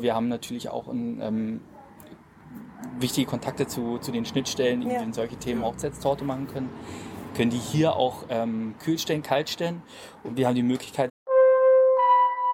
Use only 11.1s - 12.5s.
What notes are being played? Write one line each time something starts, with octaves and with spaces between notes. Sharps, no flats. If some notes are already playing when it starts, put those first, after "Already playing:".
C5
B5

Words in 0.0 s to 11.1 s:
wir haben natürlich auch ein, ähm, wichtige Kontakte zu, zu den Schnittstellen, die ja. solche Themen Hochzeitstorte machen können können die hier auch ähm, kühl stellen, kalt stellen. Und wir haben die Möglichkeit,